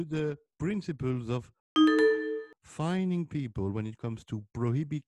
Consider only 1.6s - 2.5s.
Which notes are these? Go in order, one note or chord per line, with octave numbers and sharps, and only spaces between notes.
D#4
A4
A4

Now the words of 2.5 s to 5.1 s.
fining people when it comes to prohibit